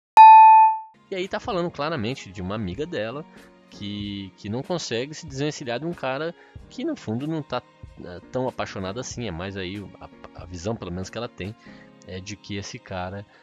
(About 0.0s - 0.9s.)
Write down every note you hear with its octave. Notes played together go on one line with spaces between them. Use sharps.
A5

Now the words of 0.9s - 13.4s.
E aí tá falando claramente de uma amiga dela que, que não consegue se desvencilhar de um cara que no fundo não tá tão apaixonado assim, é mais aí a, a visão pelo menos que ela tem é de que esse cara